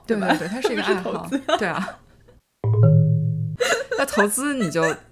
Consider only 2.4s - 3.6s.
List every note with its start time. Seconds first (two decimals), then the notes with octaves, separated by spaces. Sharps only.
2.64 A2
2.74 A#2
2.83 D#3